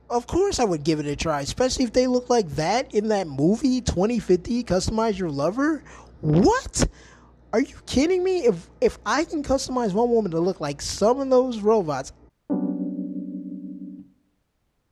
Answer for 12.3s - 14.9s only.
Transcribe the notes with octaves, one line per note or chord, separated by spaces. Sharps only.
F#3 G3 B3 C#4 D4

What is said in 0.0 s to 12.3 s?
Of course I would give it a try, especially if they look like that in that movie 2050 Customize Your Lover. What? Are you kidding me? If if I can customize one woman to look like some of those robots,